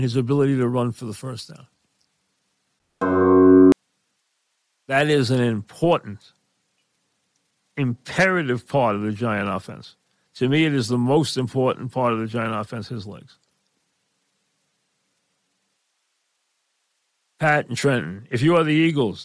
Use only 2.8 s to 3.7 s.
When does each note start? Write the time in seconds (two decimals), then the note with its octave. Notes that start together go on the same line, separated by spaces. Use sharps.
3.01 F#2 C5